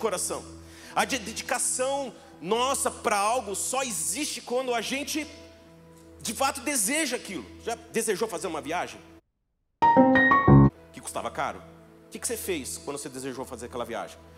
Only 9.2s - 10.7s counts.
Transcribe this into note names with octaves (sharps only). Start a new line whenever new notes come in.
A#5
C4
A#6
C#6
C#2